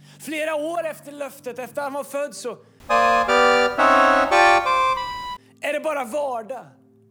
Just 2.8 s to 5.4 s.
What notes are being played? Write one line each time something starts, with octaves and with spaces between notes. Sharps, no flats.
A#3 C5 D5 G#5 D#6
B3 G4 D5 D6 F6
C4 C#4 D#4 C#5 E5 F#5
F4 G4 D5 G5 A5 C#6
C5 D6
B5